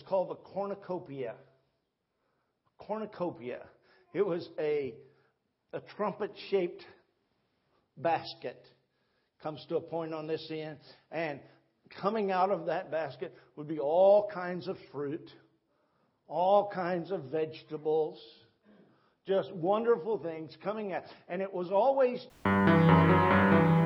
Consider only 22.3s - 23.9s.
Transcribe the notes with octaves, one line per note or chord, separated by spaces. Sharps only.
G2
E3
F#2
F#3
G2
E3